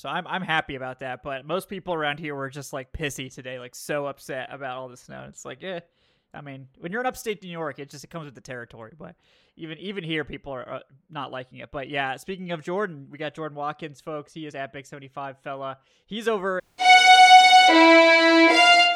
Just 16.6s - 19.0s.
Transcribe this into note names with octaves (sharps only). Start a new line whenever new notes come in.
F#5
E4
F5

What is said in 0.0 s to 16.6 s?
so I'm I'm happy about that. But most people around here were just like pissy today, like so upset about all the snow. It's like, eh, I mean, when you're in upstate New York, it just it comes with the territory. But even even here, people are uh, not liking it. But yeah, speaking of Jordan, we got Jordan Watkins, folks. He is at Big Seventy Five fella. He's over